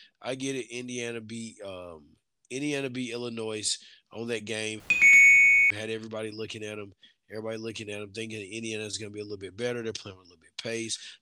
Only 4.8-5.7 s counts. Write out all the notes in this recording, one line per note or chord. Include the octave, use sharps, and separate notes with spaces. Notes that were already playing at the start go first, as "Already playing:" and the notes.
D#7
C#7
C#7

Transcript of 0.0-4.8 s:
I get it. Indiana beat um, Indiana beat Illinois on that game.